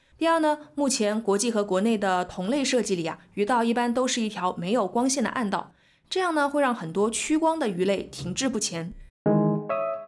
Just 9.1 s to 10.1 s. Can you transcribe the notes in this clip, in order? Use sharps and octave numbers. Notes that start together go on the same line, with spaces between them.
D#3 E3 G#3
C#5 E5 D#6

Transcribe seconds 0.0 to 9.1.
第二呢，目前国际和国内的同类设计里啊，鱼道一般都是一条没有光线的暗道。这样呢，会让很多趋光的鱼类停滞不前。